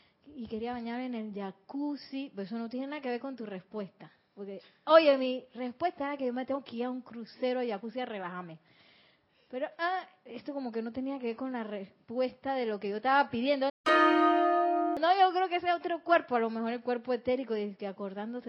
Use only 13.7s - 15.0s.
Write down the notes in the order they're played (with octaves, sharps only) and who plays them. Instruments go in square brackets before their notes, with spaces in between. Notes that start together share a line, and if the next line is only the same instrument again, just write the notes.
[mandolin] D#4 F4 D#5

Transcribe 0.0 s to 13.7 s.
y quería bañarme en el jacuzzi, pero eso no tiene nada que ver con tu respuesta. Porque, oye, mi respuesta era que yo me tengo que ir a un crucero a jacuzzi a relajarme. Pero, ah, esto como que no tenía que ver con la respuesta de lo que yo estaba pidiendo.